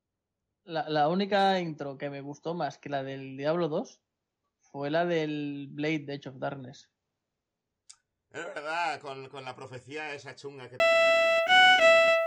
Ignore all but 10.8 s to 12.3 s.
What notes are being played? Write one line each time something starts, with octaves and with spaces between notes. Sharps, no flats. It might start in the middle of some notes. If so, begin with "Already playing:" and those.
Already playing: E5
F#5
E5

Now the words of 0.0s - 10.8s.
La, la única intro que me gustó más que la del Diablo 2 fue la del Blade de Edge of Darkness. Es verdad, con, con la profecía esa chunga que